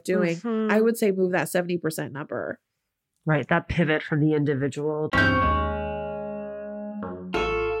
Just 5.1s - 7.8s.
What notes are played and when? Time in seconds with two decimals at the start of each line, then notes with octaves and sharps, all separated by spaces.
5.13 B1 E2 G2 C4 C#4 G6
5.42 D#2 G#3
7.02 F#2
7.34 A1 F4 A4 C#6